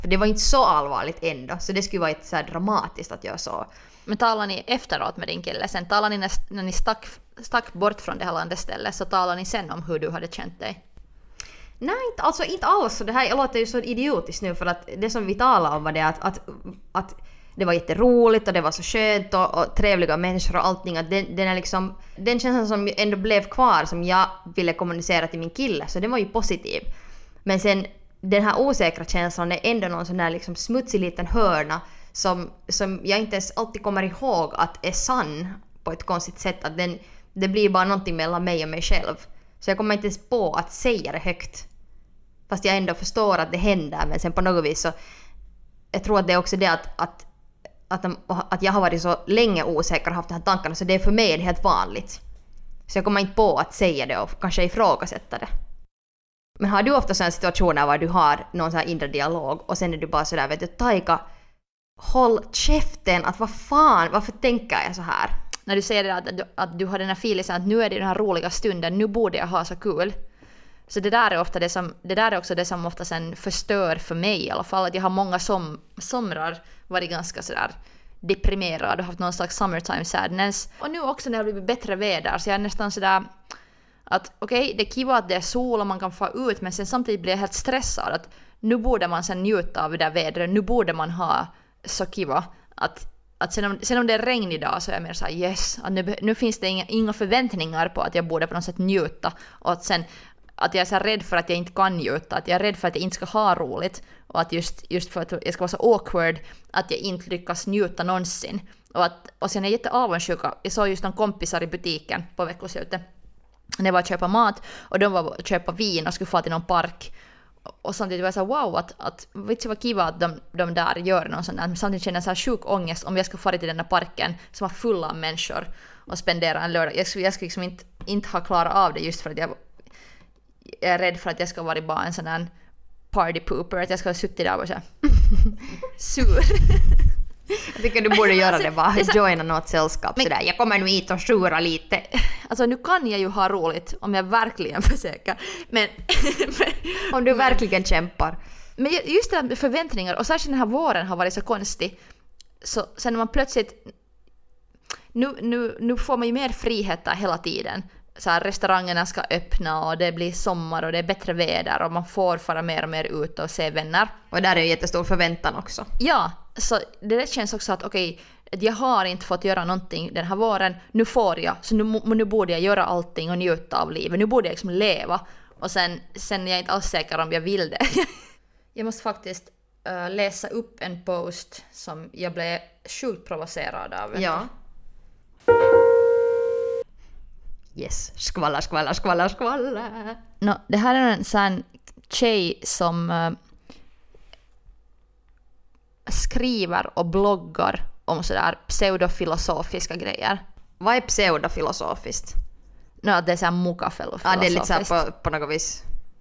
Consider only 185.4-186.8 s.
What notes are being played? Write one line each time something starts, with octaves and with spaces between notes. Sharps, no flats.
A#4
C5
A#4